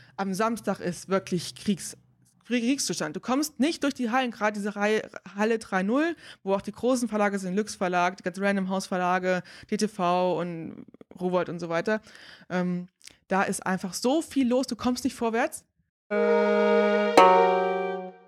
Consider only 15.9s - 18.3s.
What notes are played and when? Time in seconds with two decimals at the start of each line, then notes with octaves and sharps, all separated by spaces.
16.11 G#3 A#4
17.17 F#3 G4